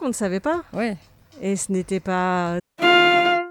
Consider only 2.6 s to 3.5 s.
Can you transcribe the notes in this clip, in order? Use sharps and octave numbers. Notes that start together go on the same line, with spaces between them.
F4 F5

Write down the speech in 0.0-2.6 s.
on ne savait pas. Ouais. Et ce n'était pas.